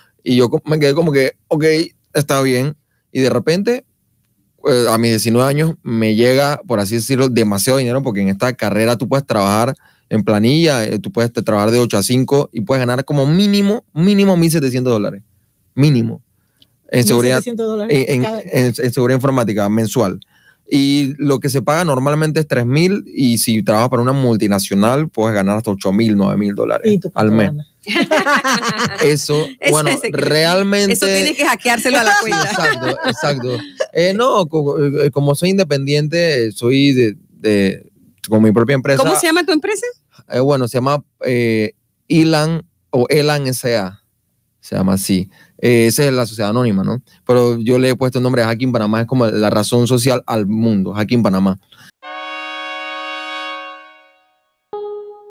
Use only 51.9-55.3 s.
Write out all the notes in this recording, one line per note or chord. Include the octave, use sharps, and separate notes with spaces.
D#4 C#5 F#5
G#4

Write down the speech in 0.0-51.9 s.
Y yo me quedé como que, ok, está bien. Y de repente, eh, a mis 19 años, me llega, por así decirlo, demasiado dinero, porque en esta carrera tú puedes trabajar en planilla, eh, tú puedes trabajar de 8 a 5 y puedes ganar como mínimo, mínimo 1.700 dólares. Mínimo. En seguridad, 1.700 dólares en, en- cada- en- en seguridad informática mensual. Y lo que se paga normalmente es 3 mil y si trabajas para una multinacional puedes ganar hasta 8 mil, 9 mil dólares ¿Y tú al mes. Eso, bueno, realmente... Eso tienes que hackeárselo a la cuenta. Exacto, exacto. Eh, no, eh, como soy independiente, soy de, de- con mi propia empresa. ¿Cómo se llama tu empresa? Eh, bueno, se llama eh, Elan o Elan S.A. Se llama así. Eh, esa es la sociedad anónima, ¿no? Pero yo le he puesto el nombre de Hacking Panamá, es como la razón social al mundo, Hacking Panamá.